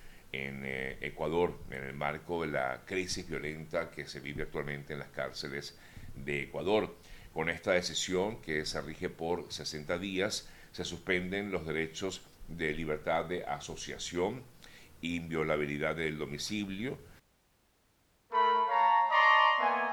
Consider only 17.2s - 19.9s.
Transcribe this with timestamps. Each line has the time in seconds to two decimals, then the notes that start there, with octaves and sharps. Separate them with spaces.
18.32 A3 A#4 B5
18.68 C#5 F5 A5 A#5
19.10 D5 D#5 A5 A#5 C6 C#6
19.59 A#3 B3 E5 G#5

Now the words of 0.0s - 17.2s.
en eh, Ecuador en el marco de la crisis violenta que se vive actualmente en las cárceles de Ecuador. Con esta decisión que se rige por 60 días, se suspenden los derechos de libertad de asociación, inviolabilidad del domicilio,